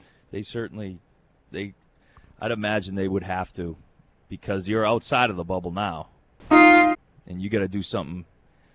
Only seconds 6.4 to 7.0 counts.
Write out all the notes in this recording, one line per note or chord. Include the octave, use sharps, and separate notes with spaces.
D#4 F4